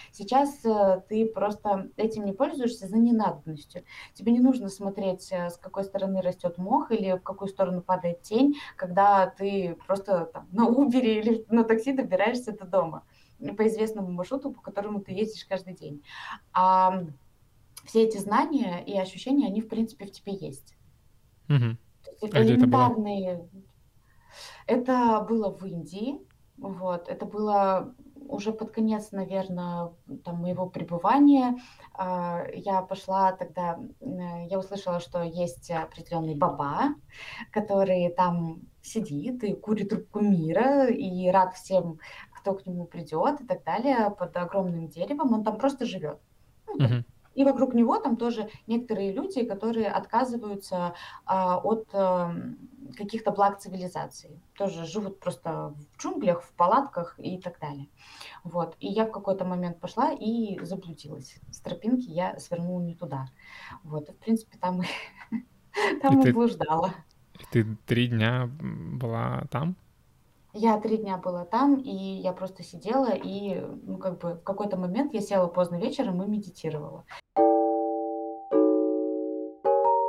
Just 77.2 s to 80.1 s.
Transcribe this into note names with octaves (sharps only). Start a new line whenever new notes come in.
E4 A4 D5 G5
D#4 F#4 A4 C#5
G4 A#4 C#5 G#5
A#5